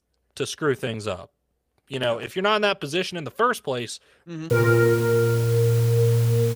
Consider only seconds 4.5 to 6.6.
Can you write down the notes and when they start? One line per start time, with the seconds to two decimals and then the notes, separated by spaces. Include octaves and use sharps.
4.51 A#2 A#4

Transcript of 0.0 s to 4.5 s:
to screw things up. You know, if you're not in that position in the first place, mm-hmm.